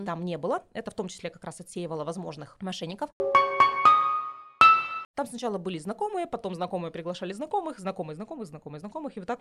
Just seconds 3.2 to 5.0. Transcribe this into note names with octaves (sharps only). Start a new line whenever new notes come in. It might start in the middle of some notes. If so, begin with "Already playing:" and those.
Already playing: G4 C#5
C#6
C#6
D#6
E6